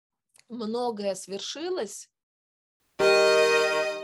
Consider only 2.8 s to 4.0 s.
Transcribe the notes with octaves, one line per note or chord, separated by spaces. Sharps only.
D#3 G4 A#4 D#5